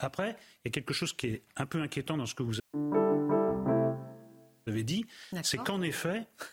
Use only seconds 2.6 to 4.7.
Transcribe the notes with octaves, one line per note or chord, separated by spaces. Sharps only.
D3
G3 E4 A4
D3
G3 E4 A4
C2
C3 A3 E4